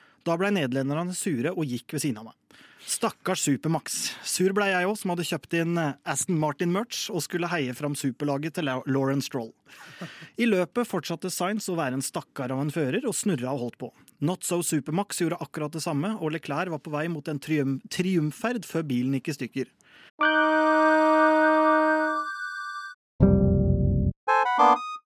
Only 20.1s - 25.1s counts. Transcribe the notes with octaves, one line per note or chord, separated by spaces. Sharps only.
D#4 D6 F#6 G6
F#1 C2 F2 G3
A4 C5 G#5
F#5 B5
A#3 B3 D4 C6 D6
D#6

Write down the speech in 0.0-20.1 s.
Da blei nederlenderne sure og gikk ved siden av meg. Stakkars Supermax. Sur blei jeg òg, som hadde kjøpt inn Aston Martin-merch og skulle heie fram superlaget til Lauren Stroll. I løpet fortsatte Sainz å være en stakkar av en fører og snurra og holdt på. Not So Supermax gjorde akkurat det samme, og Leclerc var på vei mot en trium triumferd før bilen gikk i stykker.